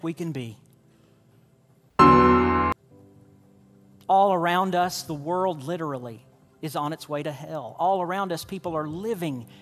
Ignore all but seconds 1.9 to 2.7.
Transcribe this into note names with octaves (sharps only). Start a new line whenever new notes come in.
E2 D3 F#3 C6 E6